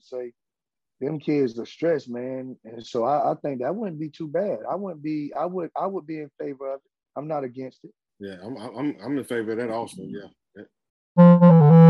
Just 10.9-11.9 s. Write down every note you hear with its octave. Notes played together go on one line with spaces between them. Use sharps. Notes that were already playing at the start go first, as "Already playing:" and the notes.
F3
F3
E3
D3
E3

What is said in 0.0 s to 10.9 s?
say, them kids are stressed, man. And so I, I think that wouldn't be too bad. I wouldn't be. I would. I would be in favor of it. I'm not against it. Yeah, I'm I'm I'm in favor of that also. Yeah,